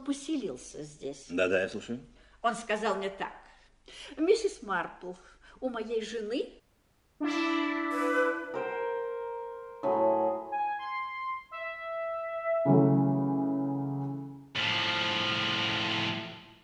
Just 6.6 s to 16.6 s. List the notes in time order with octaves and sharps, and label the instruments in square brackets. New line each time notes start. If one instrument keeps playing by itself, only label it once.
[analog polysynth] D4 E4
[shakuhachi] B4
[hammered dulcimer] A#4 C5 G5
A2 F#3 G#4
[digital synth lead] G#5
C6
E5
[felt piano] C#3 E3 F#3 A3
[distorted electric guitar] A2 F3